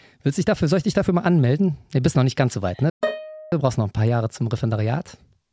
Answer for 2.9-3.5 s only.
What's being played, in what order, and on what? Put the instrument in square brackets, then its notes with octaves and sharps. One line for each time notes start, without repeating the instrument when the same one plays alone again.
[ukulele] D#5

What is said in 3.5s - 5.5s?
Du brauchst noch ein paar Jahre zum Referendariat.